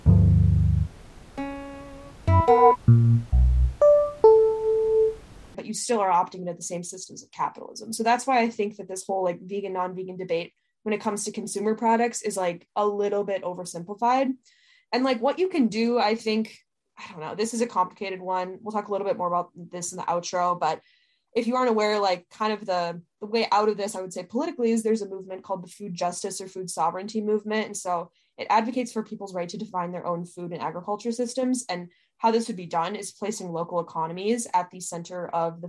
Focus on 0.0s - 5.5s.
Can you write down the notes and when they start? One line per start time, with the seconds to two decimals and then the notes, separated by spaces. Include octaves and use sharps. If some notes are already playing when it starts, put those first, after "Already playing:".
0.06 D2 G2 F3
1.38 C#4
2.28 F#2 E4
2.48 B3 A#4 F#5
2.88 A#2
3.33 B1
3.82 D5
4.24 A4